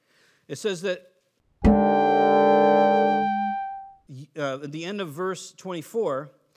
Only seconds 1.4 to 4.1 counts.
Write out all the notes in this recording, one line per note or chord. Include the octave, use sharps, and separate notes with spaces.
D#2 D3 G#3 G5